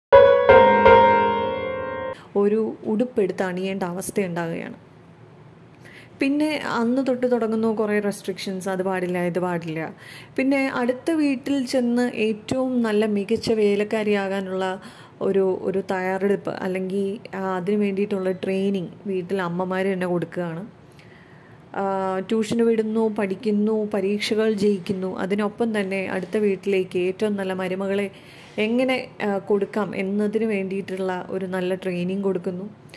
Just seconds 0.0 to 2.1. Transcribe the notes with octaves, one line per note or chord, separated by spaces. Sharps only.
B4 C#5
A#4 C5
A#4 C5